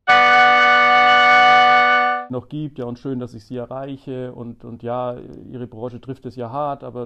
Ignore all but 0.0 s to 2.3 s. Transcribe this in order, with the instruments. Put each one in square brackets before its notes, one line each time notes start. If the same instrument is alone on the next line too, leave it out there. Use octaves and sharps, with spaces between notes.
[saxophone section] B3 D5 F#5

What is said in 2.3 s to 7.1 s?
noch gibt, ja, und schön, dass ich sie erreiche. Und, und ja, ihre Branche trifft es ja hart, aber